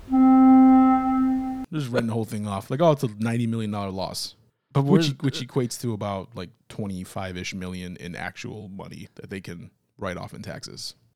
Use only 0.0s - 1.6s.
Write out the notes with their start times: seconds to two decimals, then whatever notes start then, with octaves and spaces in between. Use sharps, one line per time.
0.10 C4